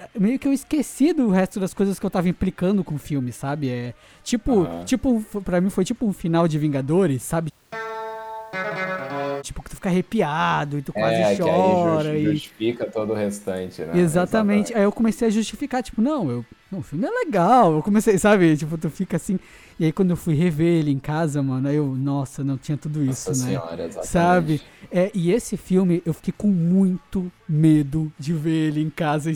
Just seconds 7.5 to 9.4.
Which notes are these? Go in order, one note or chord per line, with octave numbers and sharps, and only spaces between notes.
A3
F#3
G#3
E3
F#3
F#3
C3
C#3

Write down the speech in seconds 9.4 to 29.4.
Tipo, que tu fica arrepiado e tu quase É, que aí chora justi- e. justifica todo o restante, né? Exatamente. Aí eu comecei a justificar, tipo, não, eu, não, o filme é legal. Eu comecei, sabe? Tipo, tu fica assim. E aí quando eu fui rever ele em casa, mano, aí eu, nossa, não tinha tudo isso, Nossa né? senhora, exatamente. Sabe? É, e esse filme eu fiquei com muito medo de ver ele em casa e